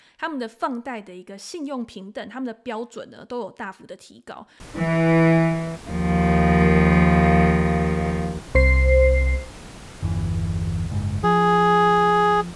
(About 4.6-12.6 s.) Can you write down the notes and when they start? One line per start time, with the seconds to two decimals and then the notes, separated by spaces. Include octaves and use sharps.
4.76 E3
5.90 D#2 F3
8.55 C2 C5 C7
10.03 G1 E2 E3
10.90 F#1 G#2
11.24 F3 G#4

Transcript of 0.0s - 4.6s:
他们的放贷的一个信用评等，他们的标准呢，都有大幅的提高。